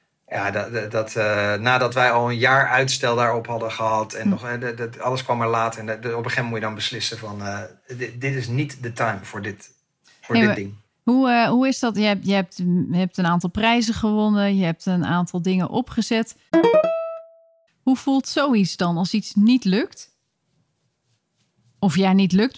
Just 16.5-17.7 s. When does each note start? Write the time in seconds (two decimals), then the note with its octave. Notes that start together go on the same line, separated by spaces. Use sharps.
16.53 E4
16.63 A#4
16.74 D#5
16.84 E5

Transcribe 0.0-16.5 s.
ja, dat, dat, uh, nadat wij al een jaar uitstel daarop hadden gehad en hm. nog, dat, alles kwam maar later. En dat, op een gegeven moment moet je dan beslissen van dit, dit, is niet de time voor dit, voor dit ding. Hoe, hoe is dat? Je hebt, je, hebt, je hebt een aantal prijzen gewonnen, je hebt een aantal dingen opgezet.